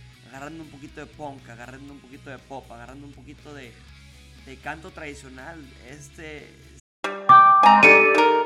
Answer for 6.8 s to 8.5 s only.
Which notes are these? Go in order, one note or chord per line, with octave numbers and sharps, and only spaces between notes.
G3
G5 D6
G#3 C4 G#5 A#5
D3 G3 D#4 G4 A4 D5 C#7 D#7
D#3 A#4